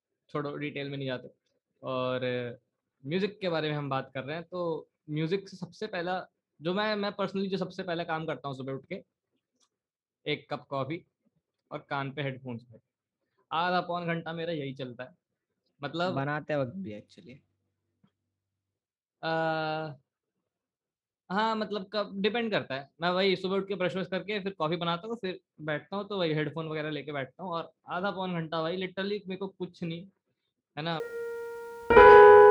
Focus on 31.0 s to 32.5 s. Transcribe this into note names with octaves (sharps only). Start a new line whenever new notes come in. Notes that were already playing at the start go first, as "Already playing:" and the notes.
Already playing: A#4
A#4
G#4 B4